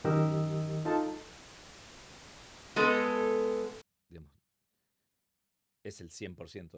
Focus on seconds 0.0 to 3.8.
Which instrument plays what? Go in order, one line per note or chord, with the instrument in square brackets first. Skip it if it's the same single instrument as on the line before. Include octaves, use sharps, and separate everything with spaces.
[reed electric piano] F#2 D#3 G4 A#4 D#5 E6
D#4 F4 A4 A5
[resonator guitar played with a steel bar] G#3 B3 A4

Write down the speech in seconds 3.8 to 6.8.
digamos, es el 100%